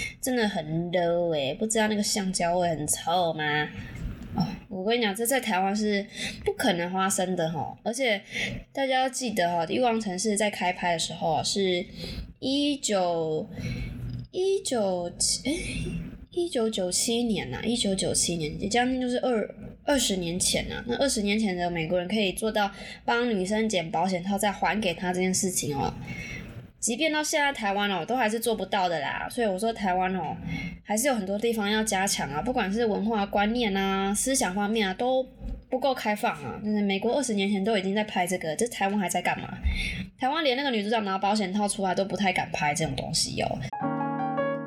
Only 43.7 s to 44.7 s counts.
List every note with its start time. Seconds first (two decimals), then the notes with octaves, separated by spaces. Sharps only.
43.73 G#5
43.80 D#3 A#3 C#4 G5
44.00 G#5
44.19 G5
44.37 C#5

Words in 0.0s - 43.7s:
真的很 low 哎！不知道那个橡胶味很臭吗？哦，我跟你讲，这在台湾是不可能发生的哈！而且大家要记得哈，欲望城市在开拍的时候是一九一九七。一九九七年呐，一九九七年也将近就是二二十年前呐。那二十年前的美国人可以做到帮女生捡保险套再还给她这件事情哦，即便到现在台湾哦，都还是做不到的啦。所以我说台湾哦，还是有很多地方要加强啊，不管是文化观念啊、思想方面啊，都。不够开放啊！就是美国二十年前都已经在拍这个，这台湾还在干嘛？台湾连那个女主角拿保险套出来都不太敢拍这种东西哦。